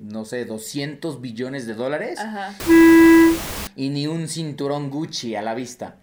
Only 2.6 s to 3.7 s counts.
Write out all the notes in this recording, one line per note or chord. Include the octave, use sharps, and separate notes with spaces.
E4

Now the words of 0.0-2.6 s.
no sé, 200 billones de dólares, Ajá.